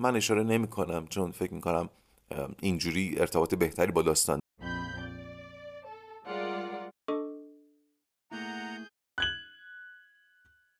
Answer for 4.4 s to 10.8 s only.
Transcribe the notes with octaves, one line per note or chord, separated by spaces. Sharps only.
A#1 F2 B5 G6
D5
A4
G3 G#3 F4 A#4 D5 F#5
D4 A4 D#5 C#6 D6
A3 A#3 E4 G#4 F#5 A#5 G6
F#6 G#6 F#7